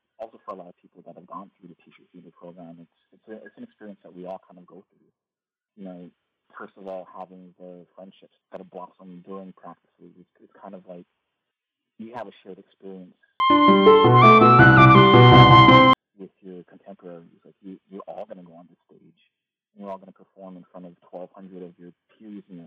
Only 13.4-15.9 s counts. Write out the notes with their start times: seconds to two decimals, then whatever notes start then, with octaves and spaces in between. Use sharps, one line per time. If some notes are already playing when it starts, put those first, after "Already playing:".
Already playing: C6
13.50 D4
13.68 G3
13.86 A4
14.04 B2
14.13 C6
14.22 A3 D6
14.41 B2 E6
14.59 C2 F#6
14.77 C2 D6
14.89 D6
14.95 G3 C6
15.13 B2
15.32 C2
15.50 C2
15.68 C4